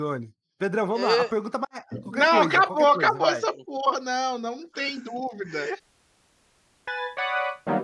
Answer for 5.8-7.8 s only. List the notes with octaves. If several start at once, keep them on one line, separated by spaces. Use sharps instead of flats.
B4 G#5 A6
C#5 D5 F#5 B5 D6 D#6
D#3 F#3 G3 A#3 B3 D#4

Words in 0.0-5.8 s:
Gone? Pedrão, vamos lá. É. A pergunta mais. qualquer Não, coisa, acabou, coisa, acabou vai. essa porra. Não, não tem dúvida.